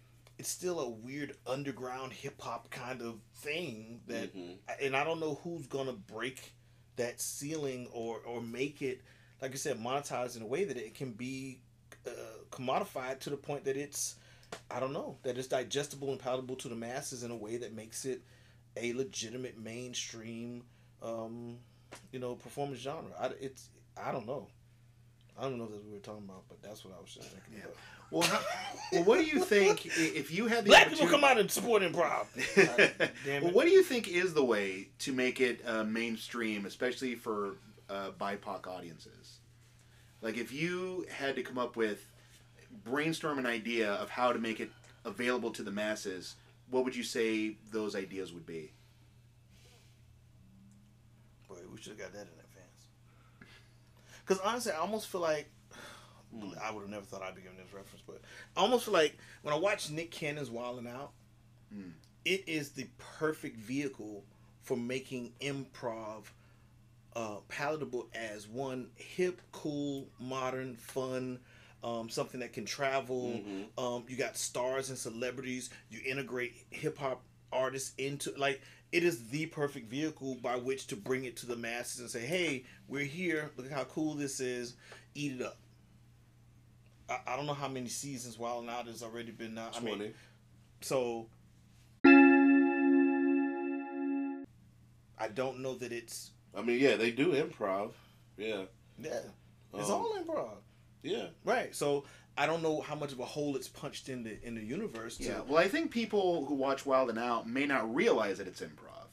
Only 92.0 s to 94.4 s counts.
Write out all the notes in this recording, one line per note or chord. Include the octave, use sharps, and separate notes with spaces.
C#4 F4 G#5 A6 E7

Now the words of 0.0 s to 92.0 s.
it's still a weird underground hip hop kind of thing that, Mhm. and I don't know who's gonna break that ceiling or or make it, like I said, monetized in a way that it can be uh, commodified to the point that it's, I don't know, that it's digestible and palatable to the masses in a way that makes it a legitimate mainstream, um, you know, performance genre. I, it's I don't know. I don't know if that's what we were talking about, but that's what I was just thinking about. Well, how, well, what do you think if you had the Black people come out and support improv. God damn well, what do you think is the way to make it uh, mainstream, especially for uh, BIPOC audiences? Like, if you had to come up with, brainstorm an idea of how to make it available to the masses, what would you say those ideas would be? Boy, we should have got that in advance. Because honestly, I almost feel like I would have never thought I'd be giving this reference, but I almost feel like when I watch Nick Cannon's Wildin' Out, Hmm. it is the perfect vehicle for making improv uh, palatable as one hip, cool, modern, fun. Um, something that can travel. Mhm. Um, you got stars and celebrities. You integrate hip hop artists into like it is the perfect vehicle by which to bring it to the masses and say, "Hey, we're here. Look at how cool this is. Eat it up." I, I don't know how many seasons Wildin' Out has already been out. I Twenty. mean, so